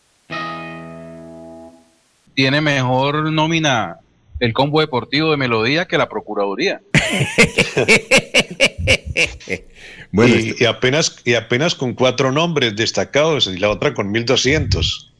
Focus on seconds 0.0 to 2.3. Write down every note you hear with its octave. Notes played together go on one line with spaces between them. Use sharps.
E2 E3 D#5 E5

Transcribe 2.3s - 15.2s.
tiene mejor nómina el combo deportivo de Melodía que la Procuraduría. Bueno, y, y apenas, y apenas con cuatro nombres destacados y la otra con 1200.